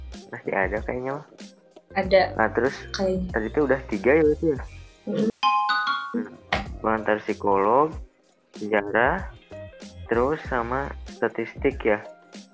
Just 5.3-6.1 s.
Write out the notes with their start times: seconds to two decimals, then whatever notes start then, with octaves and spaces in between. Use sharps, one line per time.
5.43 G#5 C6
5.69 D#6 F#6
5.87 C#6 F6